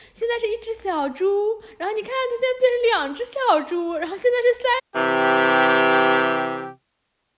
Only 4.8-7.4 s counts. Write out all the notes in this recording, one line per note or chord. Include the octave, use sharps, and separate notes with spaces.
C3 E3 G4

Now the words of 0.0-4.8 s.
现在是一只小猪，然后你看它现在变成两只小猪，然后现在是三